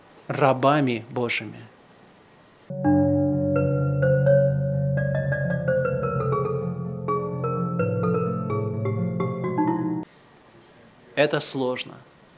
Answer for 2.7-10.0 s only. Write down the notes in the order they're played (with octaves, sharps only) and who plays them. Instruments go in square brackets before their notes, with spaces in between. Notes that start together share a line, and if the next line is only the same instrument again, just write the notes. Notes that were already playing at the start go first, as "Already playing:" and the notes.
Already playing: [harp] C#3 F#3
[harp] F#2 [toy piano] D4
[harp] F#2
C#3
[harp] F2 [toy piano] B4
[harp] C#3
[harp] F#3 [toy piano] C5
[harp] B3 [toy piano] C#5
[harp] F2
C#3
[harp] C#2 [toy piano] D5
[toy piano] D#5
[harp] C3
[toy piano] D5
[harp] F3
[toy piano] D5
[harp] A3 [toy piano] C5
[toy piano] B4
[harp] C#2
[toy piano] A#4
[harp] C3
[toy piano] A4
G#4
[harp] C3
[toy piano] A4
[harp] F3
A3
[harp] D4 [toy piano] G#4
[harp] C3
[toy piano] A#4
[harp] F3
[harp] A2 [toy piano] B4
[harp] F3 [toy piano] A4
[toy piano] A#4
[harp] A3
[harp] A2 [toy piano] G#4
[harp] A2
[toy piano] G4
[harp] F3
[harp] B2 [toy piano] G4
[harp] G#3 [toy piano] F#4
[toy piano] D#4
[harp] B3 [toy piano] E4